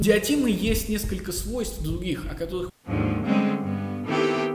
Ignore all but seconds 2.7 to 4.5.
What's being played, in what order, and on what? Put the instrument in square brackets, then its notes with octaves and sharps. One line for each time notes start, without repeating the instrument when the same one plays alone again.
[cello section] D#2 G#2 D3 F3
D3 G3 G#3 C4 C#4
G2 B3
D#3 B3 C4 E4 G4 A4